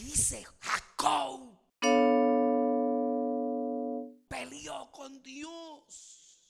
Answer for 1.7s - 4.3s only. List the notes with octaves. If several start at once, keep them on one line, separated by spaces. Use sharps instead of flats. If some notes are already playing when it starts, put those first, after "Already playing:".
B3 D4 A4 C#5 F5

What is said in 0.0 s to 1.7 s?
dice, Jacob